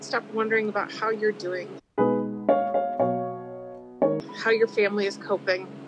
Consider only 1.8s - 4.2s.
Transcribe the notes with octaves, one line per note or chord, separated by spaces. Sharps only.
B2 G#3 D#4 G#4 B4
C#5 F5
C#5 F5
B2 F#3 B3 C#5 F5
D#3 G#3 D#4 A#4 C#5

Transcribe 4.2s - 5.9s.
how your family is coping.